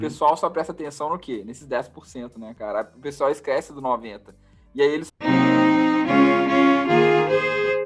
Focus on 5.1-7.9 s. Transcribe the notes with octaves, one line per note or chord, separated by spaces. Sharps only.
C3 F#3 A#3 C4 D#4
C#3 G#3 C#4 F4
C#4 F4
D#3 A#3 F4 G#4
G#4 C5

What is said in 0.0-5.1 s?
o pessoal só presta atenção no quê? Nesses 10%, né, cara? O pessoal esquece do 90%. E aí eles